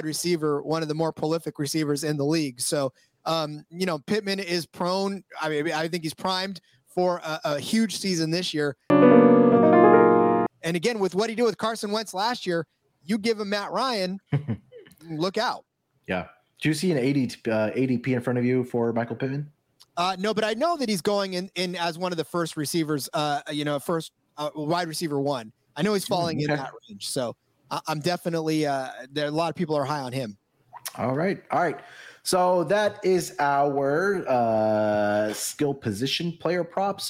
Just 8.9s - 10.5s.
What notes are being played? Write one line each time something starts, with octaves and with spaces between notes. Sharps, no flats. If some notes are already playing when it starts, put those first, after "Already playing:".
Already playing: C#3 F#3 C#4 D4
B3
A#3
A#2 F#3 A#3
D#4
F4
G#4
A#4